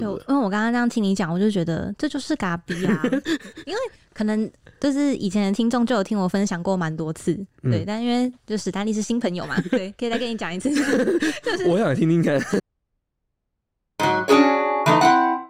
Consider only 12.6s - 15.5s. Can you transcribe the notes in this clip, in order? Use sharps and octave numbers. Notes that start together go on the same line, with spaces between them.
G#2 F#3
C#4 D4 F#4 G#4 C#5
E3 A3 D#4
C4 E4 F#5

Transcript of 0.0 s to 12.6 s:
对，因为我刚刚这样听你讲，我就觉得这就是嘎比啊，因为可能就是以前的听众就有听我分享过蛮多次，对，但因为就史丹利是新朋友嘛， 对，可以再跟你讲一次，就是我想听听看，